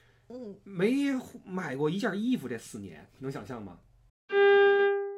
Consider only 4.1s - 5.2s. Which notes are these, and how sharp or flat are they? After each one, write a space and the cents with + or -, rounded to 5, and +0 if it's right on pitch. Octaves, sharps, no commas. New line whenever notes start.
G4 +35